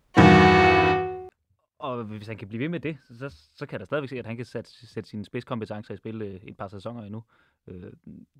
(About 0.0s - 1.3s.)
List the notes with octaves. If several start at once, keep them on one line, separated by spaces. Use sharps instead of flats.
E2 G2 D#3 F#4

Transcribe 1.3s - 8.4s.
og hvis han kan blive ved med det, så, så kan der stadigvæk se, at han kan sætte, sætte sine spidskompetencer i spil øh, et par sæsoner endnu. Øh,